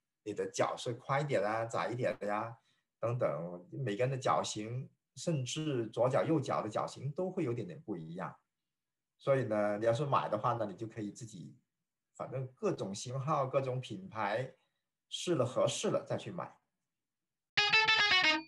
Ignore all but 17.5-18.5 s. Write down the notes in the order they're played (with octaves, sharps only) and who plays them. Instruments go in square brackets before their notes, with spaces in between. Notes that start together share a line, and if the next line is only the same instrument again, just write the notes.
[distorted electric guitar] G#4
A4
A4
G#4
F#4
D#4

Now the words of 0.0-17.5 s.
你的脚是宽一点啊，窄一点的呀，等等，每个人的脚型。甚至左脚右脚的脚型都会有点点不一样，所以呢，你要是买的话呢，你就可以自己，反正各种型号、各种品牌试了合适了再去买。